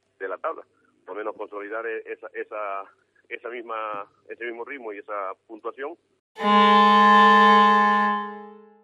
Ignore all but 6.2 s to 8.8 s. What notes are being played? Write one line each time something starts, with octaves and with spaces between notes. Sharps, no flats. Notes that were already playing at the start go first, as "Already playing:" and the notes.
G#3 A4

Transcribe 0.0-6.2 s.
de la tabla por lo menos consolidar e- esa esa esa misma, ese mismo ritmo y esa puntuación